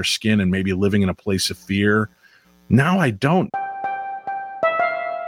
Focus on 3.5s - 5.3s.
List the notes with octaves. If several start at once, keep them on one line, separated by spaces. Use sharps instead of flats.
G5
G5
G5
E5
F5